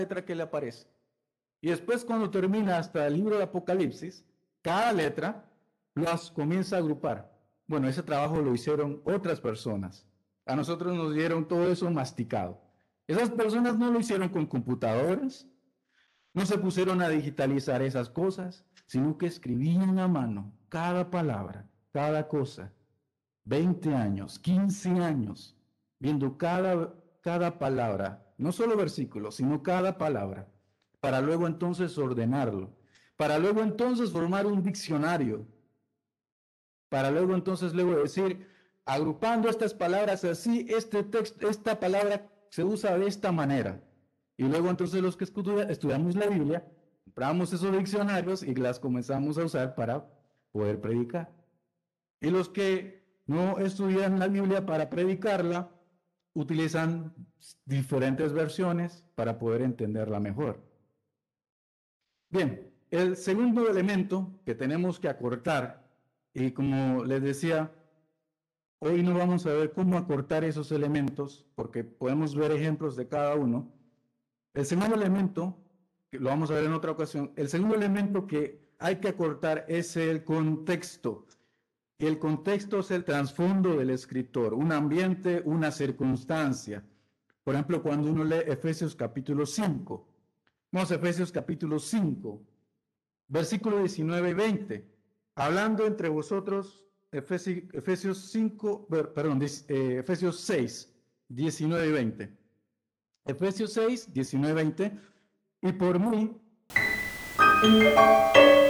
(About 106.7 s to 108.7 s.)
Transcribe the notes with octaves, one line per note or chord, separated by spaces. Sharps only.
B6
D#6 G6 D#7
A3 G7
D5 C7
E5 G5 C#6 G6
D4 C#5 B6 E7 G7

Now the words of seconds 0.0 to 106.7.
letra que le aparece. Y después cuando termina hasta el libro de Apocalipsis, cada letra las comienza a agrupar. Bueno, ese trabajo lo hicieron otras personas. A nosotros nos dieron todo eso masticado. Esas personas no lo hicieron con computadoras, no se pusieron a digitalizar esas cosas, sino que escribían a mano cada palabra, cada cosa. 20 años, 15 años, viendo cada, cada palabra, no solo versículos, sino cada palabra, para luego entonces ordenarlo, para luego entonces formar un diccionario, para luego entonces luego decir, agrupando estas palabras así, este texto, esta palabra se usa de esta manera. Y luego entonces los que estudiamos la Biblia, compramos esos diccionarios y las comenzamos a usar para poder predicar. Y los que no estudian la Biblia para predicarla, utilizan diferentes versiones para poder entenderla mejor. Bien, el segundo elemento que tenemos que acortar, y como les decía, hoy no vamos a ver cómo acortar esos elementos, porque podemos ver ejemplos de cada uno. El segundo elemento, que lo vamos a ver en otra ocasión, el segundo elemento que hay que acortar es el contexto. El contexto es el trasfondo del escritor, un ambiente, una circunstancia. Por ejemplo, cuando uno lee Efesios capítulo 5, vamos a Efesios capítulo 5, versículo 19 y 20. Hablando entre vosotros, Efesios 5, perdón, eh, Efesios 6, 19 y 20. Efesios 6, 19 y 20. Y por mí,